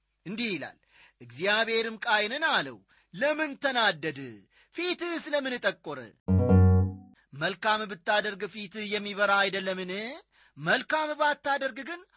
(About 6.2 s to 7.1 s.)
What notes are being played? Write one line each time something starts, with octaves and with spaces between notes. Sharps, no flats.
F#2
B2
F#2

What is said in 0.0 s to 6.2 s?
እንዲህ ይላል እግዚአብሔርም ቃይንን አለው ለምን ተናደድ? ፊትህ ስለምን ጠቆረ?